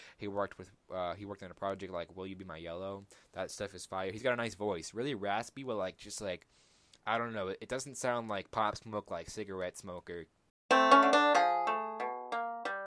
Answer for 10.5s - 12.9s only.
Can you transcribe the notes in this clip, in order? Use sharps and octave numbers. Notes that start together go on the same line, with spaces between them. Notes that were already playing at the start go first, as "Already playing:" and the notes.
A3 C4
C#4
D3
D4
F3 G#4
A3
B2
A#3
G3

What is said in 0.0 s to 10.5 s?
He worked with uh, he worked on a project like Will You Be My Yellow. That stuff is fire. He's got a nice voice, really raspy, but like just like I don't know. It doesn't sound like Pop Smoke, like cigarette smoker